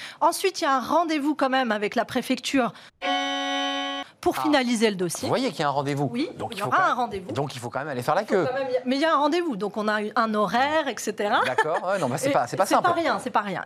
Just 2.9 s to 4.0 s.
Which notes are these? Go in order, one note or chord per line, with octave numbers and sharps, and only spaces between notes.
C#4 F#5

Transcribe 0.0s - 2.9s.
Ensuite, il y a un rendez-vous quand même avec la préfecture